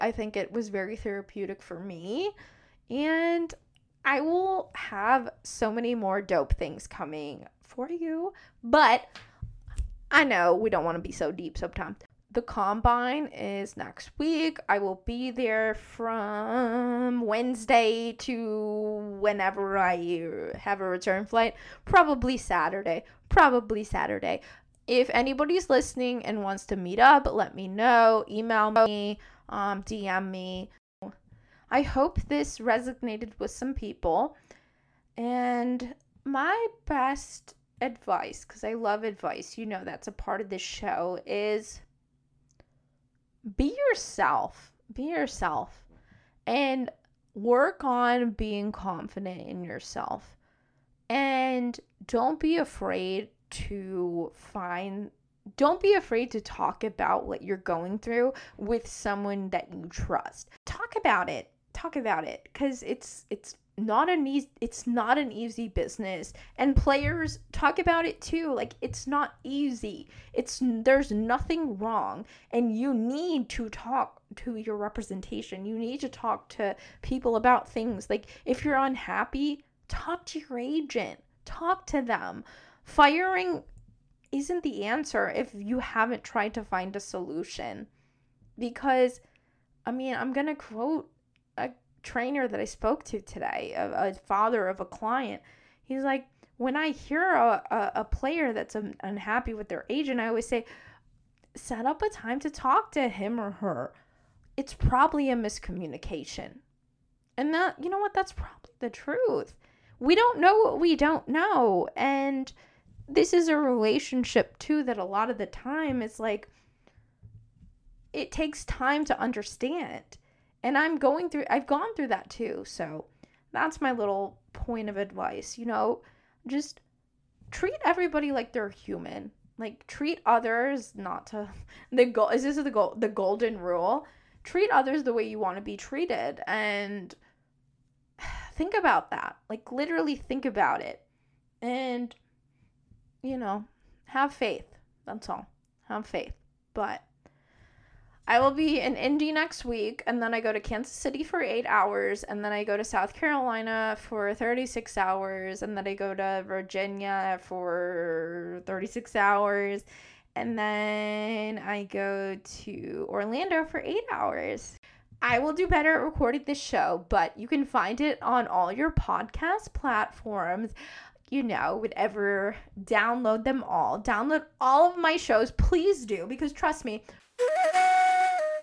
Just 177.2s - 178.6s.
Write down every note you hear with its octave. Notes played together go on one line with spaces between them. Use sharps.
B4
D#5
F#5
D#5
F#5
D#5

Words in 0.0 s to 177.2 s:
I think it was very therapeutic for me. And I will have so many more dope things coming for you. But I know we don't want to be so deep sometimes. The combine is next week. I will be there from Wednesday to whenever I have a return flight. Probably Saturday. Probably Saturday. If anybody's listening and wants to meet up, let me know. Email me, um, DM me. I hope this resonated with some people. And my best advice, because I love advice, you know that's a part of this show, is be yourself. Be yourself. And work on being confident in yourself. And don't be afraid to find don't be afraid to talk about what you're going through with someone that you trust. Talk about it. Talk about it cuz it's it's not an easy it's not an easy business. And players talk about it too like it's not easy. It's there's nothing wrong. And you need to talk to your representation. You need to talk to people about things. Like if you're unhappy talk to your agent. Talk to them. Firing isn't the answer if you haven't tried to find a solution. Because i mean i'm going to quote trainer that I spoke to today, a, a father of a client, he's like, when I hear a, a, a player that's unhappy with their agent, I always say, set up a time to talk to him or her. It's probably a miscommunication. And that, you know what, that's probably the truth. We don't know what we don't know. And this is a relationship too that a lot of the time it's like, it takes time to understand. And I'm going through, I've gone through that too. So that's my little point of advice. You know, just treat everybody like they're human. Like treat others not to the goal. Is this the goal? The golden rule? Treat others the way you want to be treated, and think about that. Like literally think about it, and you know, have faith. That's all. Have faith. But I will be in Indy next week, and then I go to Kansas City for eight hours, and then I go to South Carolina for 36 hours, and then I go to Virginia for 36 hours, and then I go to Orlando for eight hours. I will do better at recording this show, but you can find it on all your podcast platforms you know, would ever download them all. Download all of my shows, please do, because trust me,